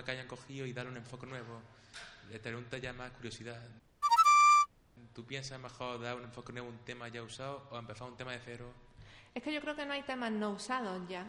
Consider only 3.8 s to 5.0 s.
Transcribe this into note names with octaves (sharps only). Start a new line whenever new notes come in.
D6
A#5
E6
D6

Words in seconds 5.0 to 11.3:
¿Tú piensas mejor dar un enfoque nuevo a un tema ya usado o empezar un tema de cero? Es que yo creo que no hay temas no usados ya.